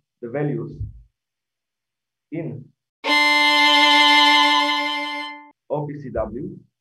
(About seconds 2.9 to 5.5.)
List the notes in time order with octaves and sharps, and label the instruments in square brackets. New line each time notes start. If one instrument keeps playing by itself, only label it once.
[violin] D4 C6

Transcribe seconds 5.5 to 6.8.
OPCW,